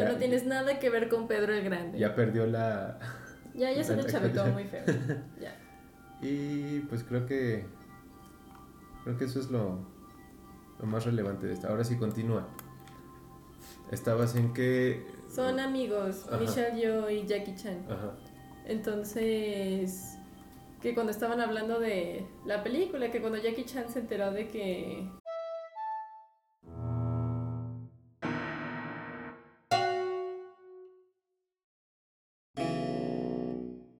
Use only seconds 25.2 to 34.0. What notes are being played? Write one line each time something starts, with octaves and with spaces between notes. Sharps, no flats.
E5
A5
E2 A#2
A#1 E2 D3 D#3
F#4 F5
B1 C#3 E3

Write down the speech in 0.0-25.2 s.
Ya- no tienes nada que ver con Pedro el Grande. ya perdió la... ya, ya se le chavetó muy feo. Ya. Y pues creo que... Creo que eso es lo, lo más relevante de esto. Ahora sí continúa. Estabas en que... Son amigos, Ajá. Michelle Yeoh y Jackie Chan. Ajá. Entonces, que cuando estaban hablando de la película, que cuando Jackie Chan se enteró de que